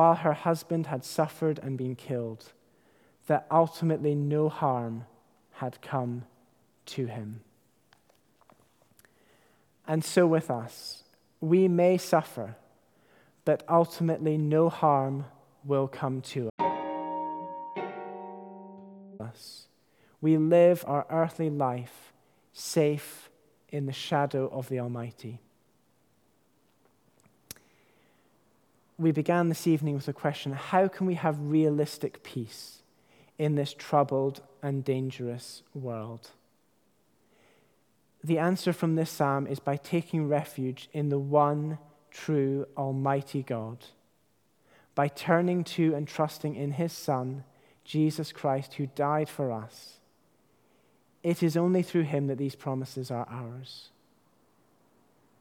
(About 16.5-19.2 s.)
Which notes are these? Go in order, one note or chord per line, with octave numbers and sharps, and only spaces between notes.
F2 D#4 G4 C#5 A#5
G3 F#4 A#4